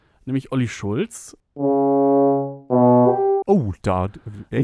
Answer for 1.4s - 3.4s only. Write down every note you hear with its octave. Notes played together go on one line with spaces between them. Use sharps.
C#3
B2
G4